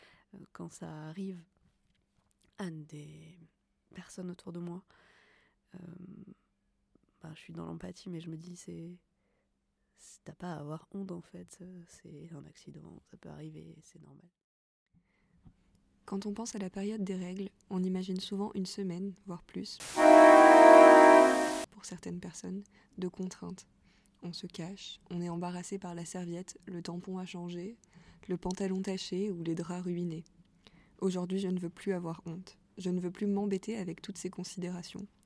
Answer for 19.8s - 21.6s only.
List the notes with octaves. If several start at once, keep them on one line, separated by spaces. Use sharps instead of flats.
A#3 C4 D#4 E4 F#4 G5